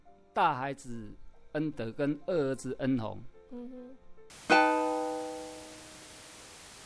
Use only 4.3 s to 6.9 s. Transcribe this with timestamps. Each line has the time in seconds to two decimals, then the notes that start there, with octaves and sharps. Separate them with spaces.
4.50 D#4 B4 G5 A5